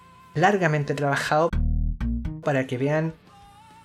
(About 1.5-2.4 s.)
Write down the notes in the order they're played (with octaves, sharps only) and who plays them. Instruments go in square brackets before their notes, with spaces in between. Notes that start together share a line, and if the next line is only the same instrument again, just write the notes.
[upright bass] D#1
A#1
D#3